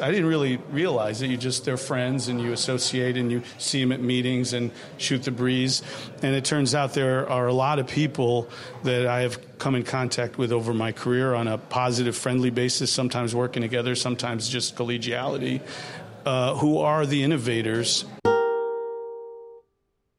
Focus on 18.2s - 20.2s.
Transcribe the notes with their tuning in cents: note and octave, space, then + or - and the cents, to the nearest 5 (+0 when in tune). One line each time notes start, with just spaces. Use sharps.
G4 +0 A#4 +0